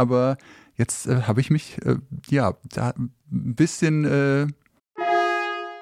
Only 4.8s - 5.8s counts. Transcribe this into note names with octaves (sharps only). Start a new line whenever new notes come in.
F4 G#4 F5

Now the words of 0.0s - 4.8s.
aber jetzt äh, habe ich mich äh, ja ein bisschen äh,